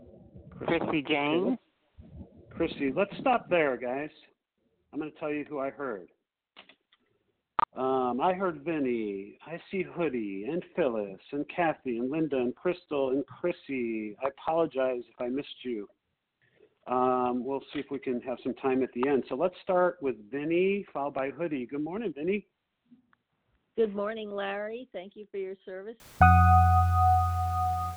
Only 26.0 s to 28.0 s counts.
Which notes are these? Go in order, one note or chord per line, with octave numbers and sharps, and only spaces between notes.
F2 F#5 D#6